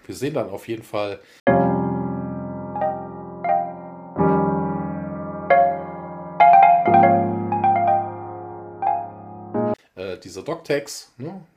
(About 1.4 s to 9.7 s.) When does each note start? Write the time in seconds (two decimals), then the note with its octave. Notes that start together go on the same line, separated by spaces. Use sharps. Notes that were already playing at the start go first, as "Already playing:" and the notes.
1.47 F2 C3 G3 C#4 F4 C#5 F5
2.76 G#5
2.81 D#5 G5
3.44 F5
3.49 D#5 G5
4.16 F2 D#3 G3 C#4 G4
5.50 C#5 F5
6.40 F5 G#5
6.53 G5
6.63 F5 G#5
6.85 G#2 F3 A#3 C#4 F5
6.94 G5
7.03 C#5 F5
7.52 G#5
7.64 G5
7.76 F5
7.87 D#5 G5
8.82 G5
8.87 F5 G#5
9.54 A#2 G#3 D#4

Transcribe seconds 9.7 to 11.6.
äh, diese Dogtags, ne?